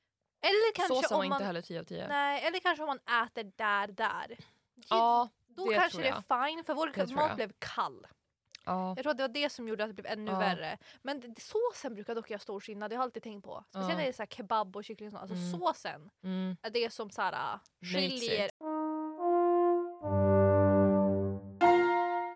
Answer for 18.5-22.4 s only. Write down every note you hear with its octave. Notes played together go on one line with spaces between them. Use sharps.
D#4
F4
G2 D4
F4 F5 A#5 C7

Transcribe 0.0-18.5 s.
Eller kanske Såsen var om man... inte heller 10 av 10. Nej, eller kanske om man äter där, där. Ja, Då det kanske tror det jag. är fine för vår Det mat blev kall. ja. Jag tror att det var det som gjorde att det blev ännu Ja. värre. Men det- såsen brukar dock göra stor skillnad, det har jag alltid tänkt på. Speciellt Ja. när det är så kebab och kyckling och sånt. Alltså Mm. såsen Mm. är det som så här, Makes skiljer.